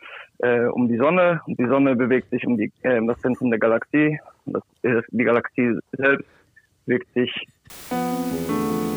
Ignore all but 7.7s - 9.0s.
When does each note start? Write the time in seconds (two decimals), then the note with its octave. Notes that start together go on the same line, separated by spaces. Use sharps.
7.91 F3 B3
8.11 C4
8.31 E2
8.49 D3 A3
8.69 F3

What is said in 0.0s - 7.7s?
äh, um die Sonne und die Sonne bewegt sich um die, äh, das Zentrum der Galaxie. Das, äh, die Galaxie selbst bewegt sich